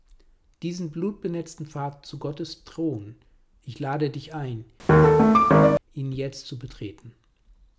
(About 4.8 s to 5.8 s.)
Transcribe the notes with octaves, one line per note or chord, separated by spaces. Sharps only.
D#2
A4
A3
D6
G#1
D5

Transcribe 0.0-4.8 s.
Diesen blutbenetzten Pfad zu Gottes Thron, ich lade dich ein,